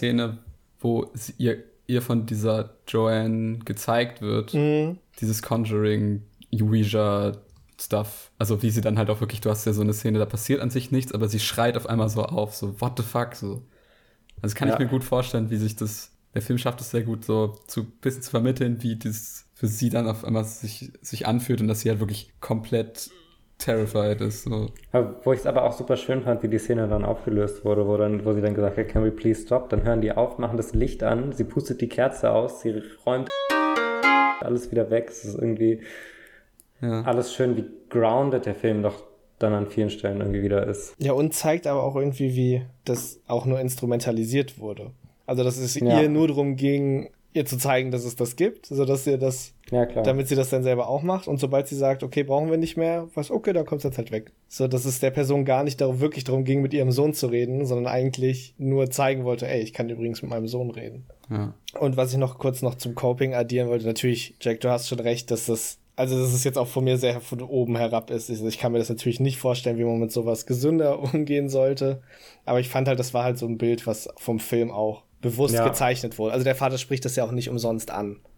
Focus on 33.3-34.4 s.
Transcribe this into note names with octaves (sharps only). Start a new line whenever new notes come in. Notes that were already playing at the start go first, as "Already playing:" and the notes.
Already playing: C#5
D#4 G4
A#3
C#4 F4 G#4